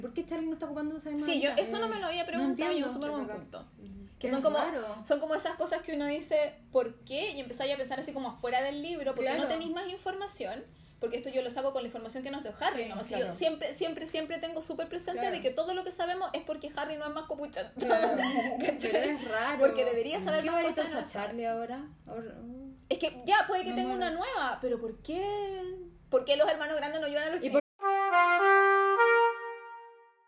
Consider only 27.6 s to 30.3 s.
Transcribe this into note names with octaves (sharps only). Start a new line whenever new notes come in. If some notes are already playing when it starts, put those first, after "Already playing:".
G4
F4
G4
A#4